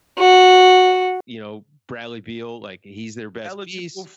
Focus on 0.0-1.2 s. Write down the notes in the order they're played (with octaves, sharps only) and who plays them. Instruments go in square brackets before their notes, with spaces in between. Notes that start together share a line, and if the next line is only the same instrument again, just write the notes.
[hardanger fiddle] F#4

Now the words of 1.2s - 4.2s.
You know, Bradley Beal, like he's their best eligible piece.